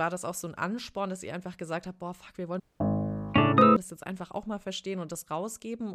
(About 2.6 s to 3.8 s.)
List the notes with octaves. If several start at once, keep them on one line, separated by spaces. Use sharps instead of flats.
G#1
A2 C#3 A3 C#4 D4
A3 E4 G#4 B4 C5 D#6 E6